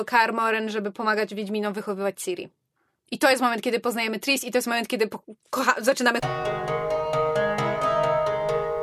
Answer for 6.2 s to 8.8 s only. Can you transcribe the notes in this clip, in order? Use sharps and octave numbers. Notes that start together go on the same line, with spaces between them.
D#3 F#4
G#3
D#3
D#4
D#3
G#3
D#3 E4
D#4 E4
D#3
G#3
D#3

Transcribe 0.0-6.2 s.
Kaer Morhen, żeby pomagać Wiedźminom wychowywać Ciri. I to jest moment, kiedy poznajemy Tris i to jest moment, kiedy kocha, zaczynamy